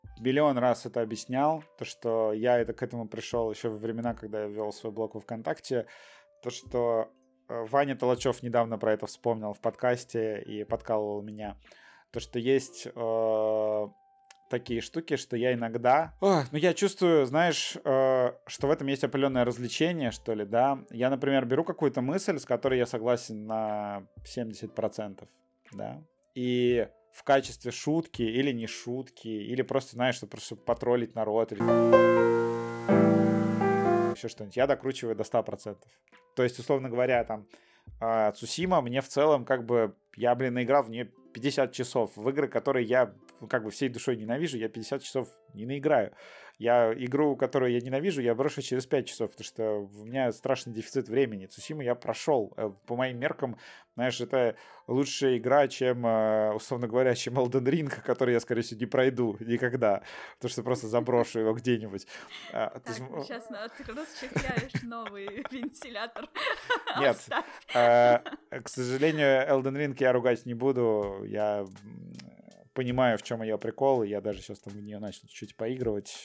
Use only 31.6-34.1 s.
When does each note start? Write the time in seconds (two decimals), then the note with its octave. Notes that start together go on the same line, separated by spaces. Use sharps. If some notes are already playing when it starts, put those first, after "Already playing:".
Already playing: A#2 F3
31.68 D5
31.93 C5
32.17 A#4
32.89 A2 E3 G3
33.61 G4
33.85 F4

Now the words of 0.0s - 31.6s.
миллион раз это объяснял, то, что я это к этому пришел еще во времена, когда я вел свой блог во ВКонтакте, то, что э, Ваня Толочев недавно про это вспомнил в подкасте и подкалывал меня, то, что есть э, такие штуки, что я иногда... Ох, ну, я чувствую, знаешь, э, что в этом есть определенное развлечение, что ли, да. Я, например, беру какую-то мысль, с которой я согласен на 70%, да, и в качестве шутки или не шутки, или просто, знаешь, что просто потроллить народ или